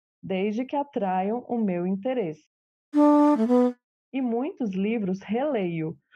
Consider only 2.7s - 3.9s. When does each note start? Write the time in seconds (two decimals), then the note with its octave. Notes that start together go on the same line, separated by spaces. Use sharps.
2.94 D4
3.37 A3
3.47 B3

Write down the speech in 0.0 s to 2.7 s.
desde que atraiam o meu interesse.